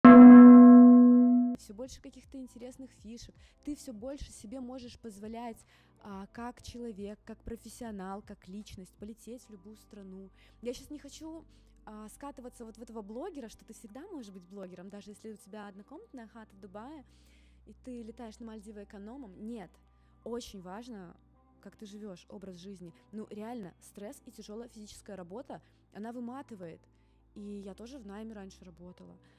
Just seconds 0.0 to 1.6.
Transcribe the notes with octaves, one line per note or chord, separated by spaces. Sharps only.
B3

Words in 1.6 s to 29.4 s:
все больше каких-то интересных фишек. Ты все больше себе можешь позволять а, как человек, как профессионал, как личность полететь в любую страну. Я сейчас не хочу а, скатываться вот в этого блогера, что ты всегда можешь быть блогером, даже если у тебя однокомнатная хата в Дубае, и ты летаешь на Мальдивы экономом. Нет, очень важно как ты живешь, образ жизни. Ну, реально, стресс и тяжелая физическая работа, она выматывает. И я тоже в найме раньше работала.